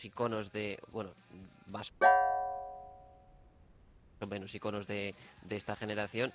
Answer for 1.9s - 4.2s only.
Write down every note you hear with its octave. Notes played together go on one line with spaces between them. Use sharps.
G#4 C#5 D#5 F5 F#5 B5